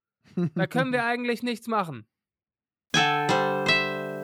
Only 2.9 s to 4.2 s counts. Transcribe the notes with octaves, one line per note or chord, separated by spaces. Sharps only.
D3 A4 G5 G#5
G3 C5
C5 E5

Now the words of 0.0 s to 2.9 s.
Da können wir eigentlich nichts machen.